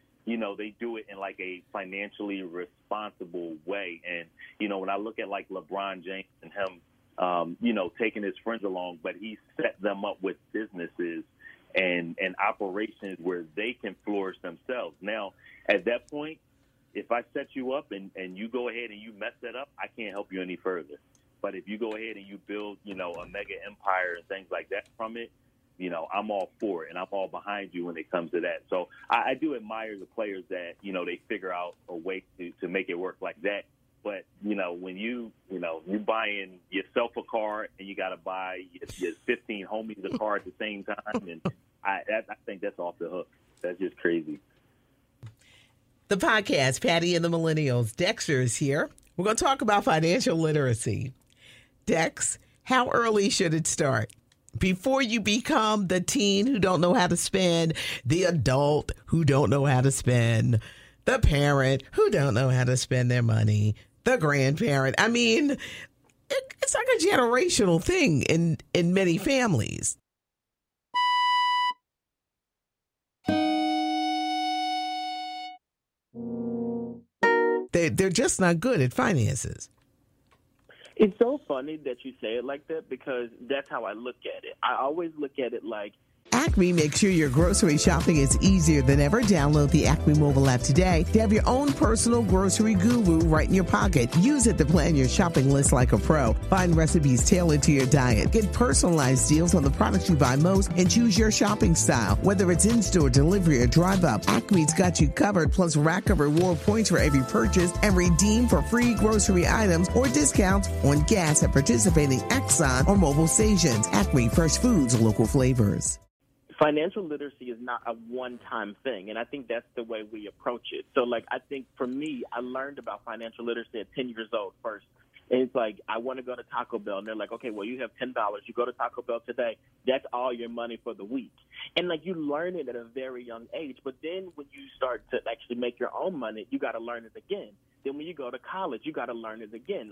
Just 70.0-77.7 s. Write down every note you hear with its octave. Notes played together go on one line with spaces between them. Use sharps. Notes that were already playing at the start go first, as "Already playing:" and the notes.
B5
D#4 F#5
F2 B2 A#3
B3 D#4 F#4 A#4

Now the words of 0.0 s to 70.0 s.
you know they do it in like a financially responsible way. And you know, when I look at like LeBron James and him um, you know, taking his friends along, but he set them up with businesses and and operations where they can flourish themselves. Now, at that point, if I set you up and, and you go ahead and you mess that up, I can't help you any further. But if you go ahead and you build, you know, a mega empire and things like that from it, you know, I'm all for it and I'm all behind you when it comes to that. So I, I do admire the players that, you know, they figure out a way to, to make it work like that But you know, when you you know you buying yourself a car and you got to buy your, your 15 homies a car at the same time, and I that, I think that's off the hook. That's just crazy. The podcast, Patty and the Millennials. Dexter is here. We're going to talk about financial literacy. Dex, how early should it start? Before you become the teen who don't know how to spend, the adult who don't know how to spend, the parent who don't know how to spend their money, the grandparent. I mean, it, it's like a generational thing in in many families.